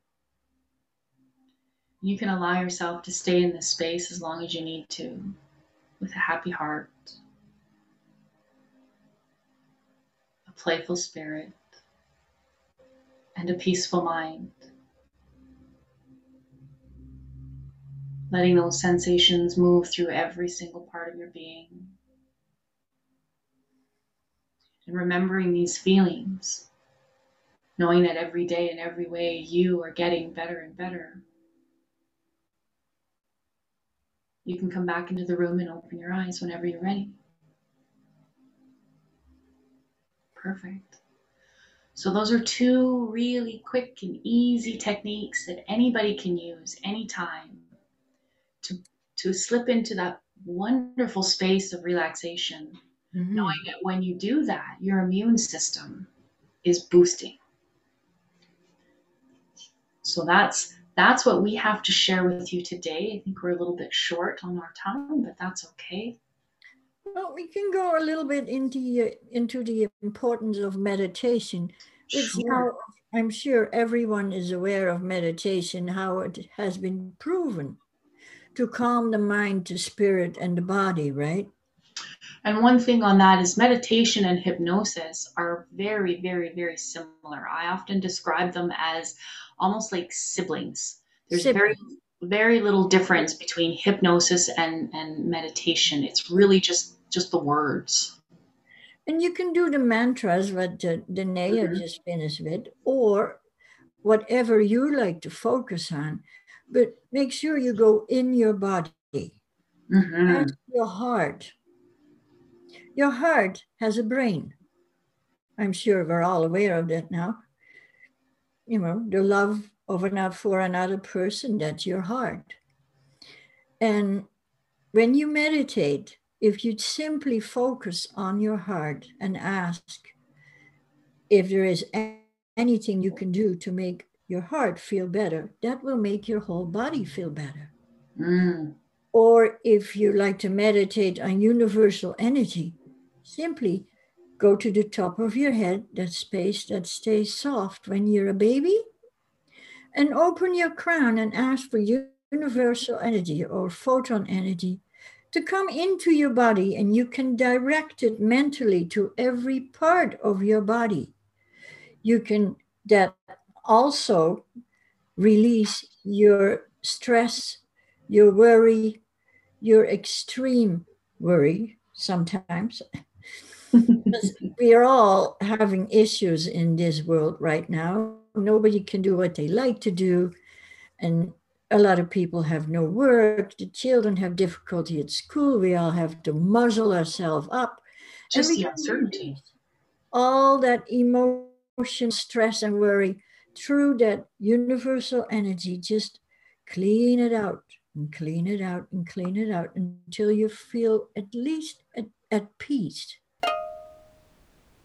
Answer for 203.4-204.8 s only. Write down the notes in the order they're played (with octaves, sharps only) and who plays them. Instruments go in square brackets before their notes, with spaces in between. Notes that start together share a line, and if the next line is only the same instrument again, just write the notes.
[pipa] D#5 F5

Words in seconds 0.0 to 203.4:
You can allow yourself to stay in this space as long as you need to with a happy heart, a playful spirit, and a peaceful mind. Letting those sensations move through every single part of your being. And remembering these feelings, knowing that every day in every way you are getting better and better. You can come back into the room and open your eyes whenever you're ready. Perfect. So, those are two really quick and easy techniques that anybody can use anytime to, to slip into that wonderful space of relaxation, mm-hmm. knowing that when you do that, your immune system is boosting. So, that's that's what we have to share with you today. I think we're a little bit short on our time, but that's okay. Well, we can go a little bit into into the importance of meditation. It's sure. I'm sure everyone is aware of meditation, how it has been proven to calm the mind, to spirit, and the body, right? And one thing on that is meditation and hypnosis are very, very, very similar. I often describe them as almost like siblings. There's very very little difference between hypnosis and, and meditation. It's really just just the words. And you can do the mantras what Danae mm-hmm. just finished with, or whatever you like to focus on, but make sure you go in your body. Mm-hmm. your heart. Your heart has a brain. I'm sure we're all aware of that now you know, the love of another for another person, that's your heart. And when you meditate, if you simply focus on your heart and ask if there is anything you can do to make your heart feel better, that will make your whole body feel better. Mm. Or if you like to meditate on universal energy, simply Go to the top of your head, that space that stays soft when you're a baby, and open your crown and ask for universal energy or photon energy to come into your body, and you can direct it mentally to every part of your body. You can that also release your stress, your worry, your extreme worry sometimes Mm-hmm. we are all having issues in this world right now. Nobody can do what they like to do. And a lot of people have no work. The children have difficulty at school. We all have to muzzle ourselves up. Just the uncertainty. All that emotion, stress, and worry through that universal energy, just clean it out and clean it out and clean it out until you feel at least at, at peace